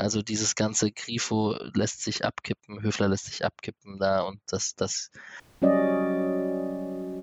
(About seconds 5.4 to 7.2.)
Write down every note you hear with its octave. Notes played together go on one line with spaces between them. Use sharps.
F#3 G3 C#4 F#4 D5 D#5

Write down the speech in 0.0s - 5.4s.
Also dieses ganze Grifo lässt sich abkippen, Höfler lässt sich abkippen da und dass, dass,